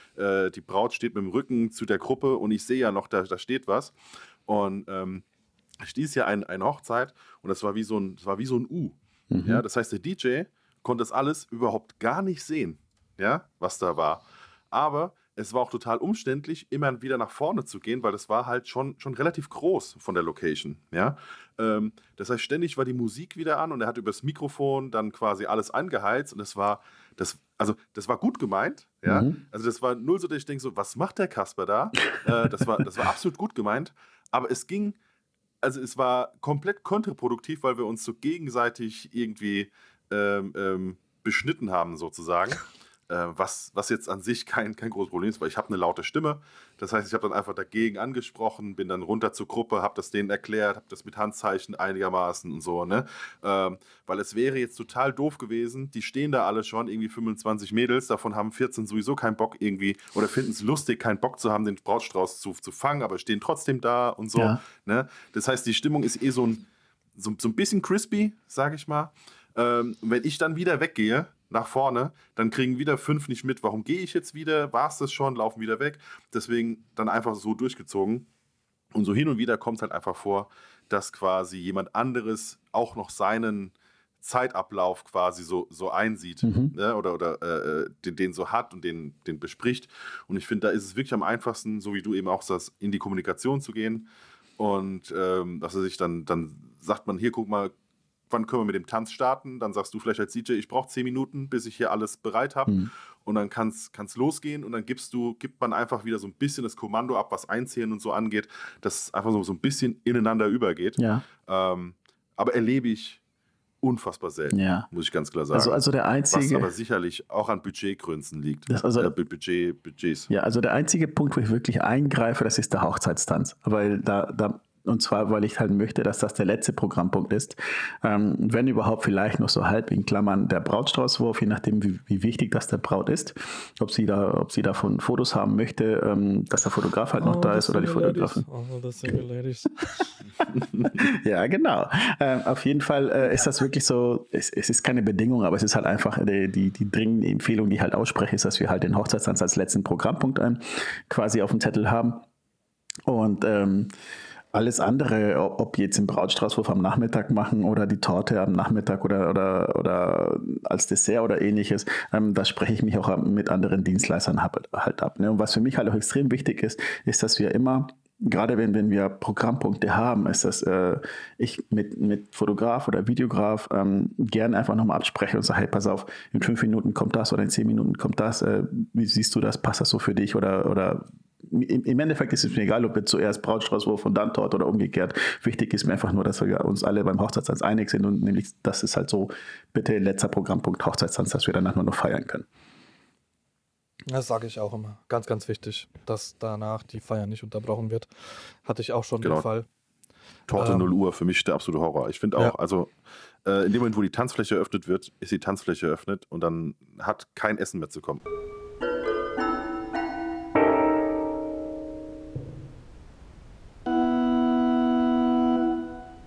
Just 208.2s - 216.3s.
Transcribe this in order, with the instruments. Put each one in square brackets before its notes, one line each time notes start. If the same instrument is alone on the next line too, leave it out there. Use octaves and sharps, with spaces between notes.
[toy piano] G#4
D#4 F4 B4 C#5
F#4 A4 C#5
C#4 D#4 E4 G5 B5 E6
C#4 E4 F5 G5 B5
[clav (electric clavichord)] C#4 D#4 G4 A4 A#4 E5
[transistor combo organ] B3 E4 F#5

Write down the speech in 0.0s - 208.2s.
äh, die Braut steht mit dem Rücken zu der Gruppe und ich sehe ja noch, da, da steht was. Und ähm, stieß ja ein, eine Hochzeit und das war wie so ein, das war wie so ein U. Mhm. Ja, das heißt, der DJ konnte das alles überhaupt gar nicht sehen, ja, was da war. Aber es war auch total umständlich, immer wieder nach vorne zu gehen, weil das war halt schon, schon relativ groß von der Location. Ja? Ähm, das heißt, ständig war die Musik wieder an und er hat übers Mikrofon dann quasi alles angeheizt und das war, das, also das war gut gemeint. Ja? Mhm. Also das war null so, dass ich denke, so, was macht der Kasper da? äh, das, war, das war absolut gut gemeint, aber es ging, also es war komplett kontraproduktiv, weil wir uns so gegenseitig irgendwie ähm, ähm, beschnitten haben, sozusagen. Äh, was, was jetzt an sich kein, kein großes Problem ist, weil ich habe eine laute Stimme. Das heißt, ich habe dann einfach dagegen angesprochen, bin dann runter zur Gruppe, habe das denen erklärt, habe das mit Handzeichen einigermaßen und so, ne? Ähm, weil es wäre jetzt total doof gewesen, die stehen da alle schon, irgendwie 25 Mädels, davon haben 14 sowieso keinen Bock irgendwie oder finden es lustig, keinen Bock zu haben, den Brautstrauß zu, zu fangen, aber stehen trotzdem da und so. Ja. Ne? Das heißt, die Stimmung ist eh so ein, so, so ein bisschen crispy, sage ich mal. Ähm, wenn ich dann wieder weggehe, nach vorne, dann kriegen wieder fünf nicht mit, warum gehe ich jetzt wieder, war es das schon, laufen wieder weg. Deswegen dann einfach so durchgezogen. Und so hin und wieder kommt es halt einfach vor, dass quasi jemand anderes auch noch seinen Zeitablauf quasi so, so einsieht mhm. ne? oder, oder äh, äh, den, den so hat und den, den bespricht. Und ich finde, da ist es wirklich am einfachsten, so wie du eben auch sagst, in die Kommunikation zu gehen. Und ähm, dass er sich dann, dann sagt man, hier guck mal, wann können wir mit dem Tanz starten? Dann sagst du vielleicht als DJ, ich brauche zehn Minuten, bis ich hier alles bereit habe. Mhm. Und dann kann es losgehen und dann gibst du, gibt man einfach wieder so ein bisschen das Kommando ab, was Einzählen und so angeht, dass es einfach so, so ein bisschen ineinander übergeht. Ja. Ähm, aber erlebe ich unfassbar selten, ja. muss ich ganz klar sagen. Also, also der einzige, was aber sicherlich auch an Budgetgrünzen liegt. Das also, äh, Budget, Budgets. Ja, also der einzige Punkt, wo ich wirklich eingreife, das ist der Hochzeitstanz. Weil da, da und zwar, weil ich halt möchte, dass das der letzte Programmpunkt ist. Ähm, wenn überhaupt vielleicht noch so halb in Klammern der Brautstraußwurf, je nachdem, wie, wie, wichtig das der Braut ist. Ob sie da, ob sie davon Fotos haben möchte, ähm, dass der Fotograf halt noch oh, da ist oder die Fotografin. Oh, das sind Ladies. ja, genau. Ähm, auf jeden Fall äh, ist das wirklich so, es, es, ist keine Bedingung, aber es ist halt einfach die, die, die dringende Empfehlung, die ich halt ausspreche, ist, dass wir halt den Hochzeitstanz als letzten Programmpunkt quasi auf dem Zettel haben. Und ähm, alles andere, ob jetzt im Brautstraußwurf am Nachmittag machen oder die Torte am Nachmittag oder, oder, oder als Dessert oder ähnliches, ähm, da spreche ich mich auch mit anderen Dienstleistern halt ab. Ne? Und was für mich halt auch extrem wichtig ist, ist, dass wir immer gerade wenn, wenn wir Programmpunkte haben, ist das, äh, ich mit, mit Fotograf oder Videograf ähm, gerne einfach nochmal abspreche und sage, hey, pass auf, in fünf Minuten kommt das oder in zehn Minuten kommt das, äh, wie siehst du das, passt das so für dich oder, oder im Endeffekt ist es mir egal, ob wir zuerst Brautstraußwurf und dann Tort oder umgekehrt. Wichtig ist mir einfach nur, dass wir uns alle beim Hochzeitstanz einig sind und nämlich, das ist halt so, bitte letzter Programmpunkt Hochzeitstanz, dass wir danach nur noch feiern können. Das sage ich auch immer. Ganz, ganz wichtig, dass danach die Feier nicht unterbrochen wird. Hatte ich auch schon genau. den Fall. Torte ähm, 0 Uhr, für mich der absolute Horror. Ich finde auch, ja. also äh, in dem Moment, wo die Tanzfläche eröffnet wird, ist die Tanzfläche eröffnet und dann hat kein Essen mehr zu kommen.